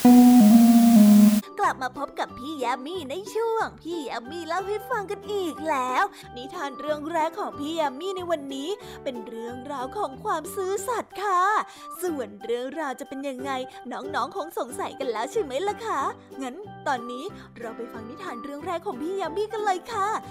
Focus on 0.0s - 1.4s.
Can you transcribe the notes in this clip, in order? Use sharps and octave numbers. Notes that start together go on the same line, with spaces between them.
B3
G#3
A#3
G#3